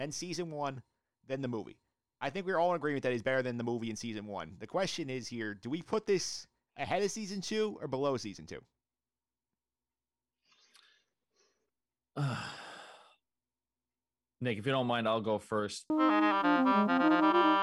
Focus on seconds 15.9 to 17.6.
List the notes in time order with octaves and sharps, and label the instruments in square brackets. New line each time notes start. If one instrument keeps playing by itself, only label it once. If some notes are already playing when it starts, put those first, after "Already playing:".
Already playing: [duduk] D#4
[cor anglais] C4
G#3
G#3
G3
[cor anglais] F3 [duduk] D4
[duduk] C4
[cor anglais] G3
[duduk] G#3
[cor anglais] F3 [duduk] C4
[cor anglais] F3
[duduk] D#4
[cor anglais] F3
[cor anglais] G3 [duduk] D#4
[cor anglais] G3 [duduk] F4
[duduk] D#4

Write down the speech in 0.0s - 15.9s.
then season one, then the movie. I think we're all in agreement that it's better than the movie in season one. The question is here: Do we put this ahead of season two or below season two? Nick, if you don't mind, I'll go first.